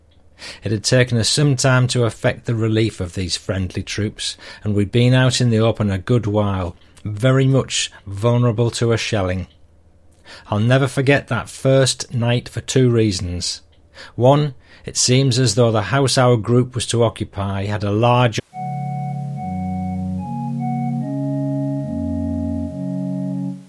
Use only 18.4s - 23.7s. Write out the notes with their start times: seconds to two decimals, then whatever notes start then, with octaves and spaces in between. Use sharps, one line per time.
18.54 C#3 F3 G#3 F#5
19.36 F#2 D#3 F#3 F#5
20.18 C#3 F3 A#3 G#5
20.60 F#5
21.01 C#3 G#3 C#4 D#5
21.83 F2 F3 A#3 C#4
22.66 C#3 F#3 C#4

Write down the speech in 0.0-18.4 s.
It had taken us some time to effect the relief of these friendly troops, and we'd been out in the open a good while, very much vulnerable to a shelling. I'll never forget that first night for two reasons. One, it seems as though the house our group was to occupy had a large